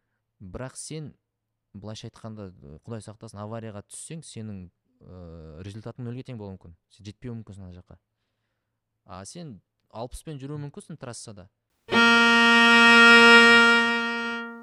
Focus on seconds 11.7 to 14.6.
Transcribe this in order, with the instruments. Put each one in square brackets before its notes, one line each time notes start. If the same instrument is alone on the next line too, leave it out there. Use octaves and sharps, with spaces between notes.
[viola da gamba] A#3 A#4